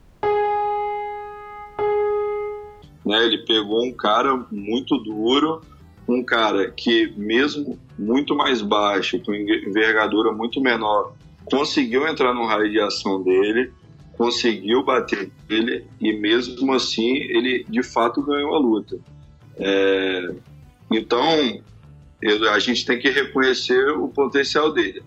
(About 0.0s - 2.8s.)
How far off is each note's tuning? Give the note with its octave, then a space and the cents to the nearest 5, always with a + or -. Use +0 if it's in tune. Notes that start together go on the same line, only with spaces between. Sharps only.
G#4 -5
G#4 +0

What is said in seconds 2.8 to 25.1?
Né? Ele pegou um cara muito duro, um cara que, mesmo muito mais baixo, com envergadura muito menor, conseguiu entrar no raio de ação dele, conseguiu bater ele e mesmo assim ele de fato ganhou a luta. É, então eu, a gente tem que reconhecer o potencial dele.